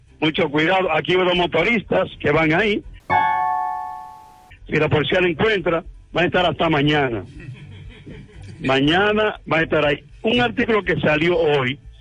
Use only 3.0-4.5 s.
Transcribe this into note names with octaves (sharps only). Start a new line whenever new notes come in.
F#5 G#5 A5 C#6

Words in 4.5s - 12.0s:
Si la policía la encuentra, van a estar hasta mañana. Mañana va a estar ahí. Un artículo que salió hoy,